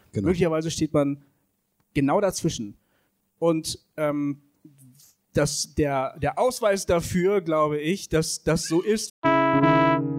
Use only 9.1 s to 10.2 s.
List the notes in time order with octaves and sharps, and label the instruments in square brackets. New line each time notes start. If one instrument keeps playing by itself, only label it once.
[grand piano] C#3 [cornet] E4
[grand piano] C#3
[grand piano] D#3 [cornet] E4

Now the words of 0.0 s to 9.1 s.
Genau. Möglicherweise steht man genau dazwischen. Und ähm, dass der, der Ausweis dafür, glaube ich, dass das so ist,